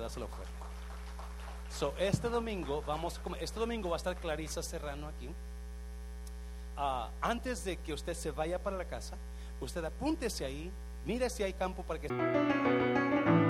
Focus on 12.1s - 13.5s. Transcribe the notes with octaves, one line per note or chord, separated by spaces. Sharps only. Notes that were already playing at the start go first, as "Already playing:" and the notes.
Already playing: B2
E4
D4
C#4
B2 B3
B3
C#4
D4
C#4
A2 E3 D4